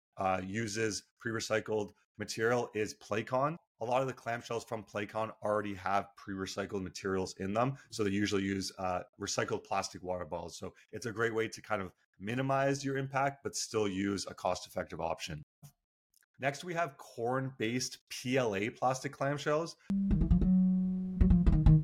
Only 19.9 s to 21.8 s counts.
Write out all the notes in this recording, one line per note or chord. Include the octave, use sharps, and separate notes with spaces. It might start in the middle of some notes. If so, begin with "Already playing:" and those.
Already playing: G3
D#3
E3
F3
F#3
F#3
F3
E3
D#3
D#3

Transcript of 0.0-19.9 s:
uh, uses pre recycled material is Placon. A lot of the clamshells from Placon already have pre recycled materials in them. So they usually use uh, recycled plastic water bottles. So it's a great way to kind of minimize your impact, but still use a cost effective option. Next, we have corn based PLA plastic clamshells.